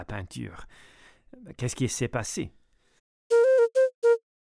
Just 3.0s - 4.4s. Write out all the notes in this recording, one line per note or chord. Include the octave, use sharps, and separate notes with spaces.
A#4
C5
A#4
C5
A#4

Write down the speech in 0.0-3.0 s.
peinture. Qu'est-ce qui s'est passé?